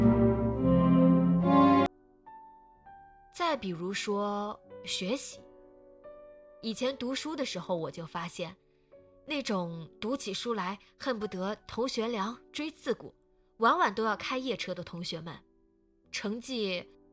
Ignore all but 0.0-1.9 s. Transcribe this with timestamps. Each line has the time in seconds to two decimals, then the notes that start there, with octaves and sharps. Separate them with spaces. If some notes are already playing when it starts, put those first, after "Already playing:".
Already playing: C2 A#2 G3
0.54 C#2 C3 F3 C4
1.41 G2 G3 C#4 F4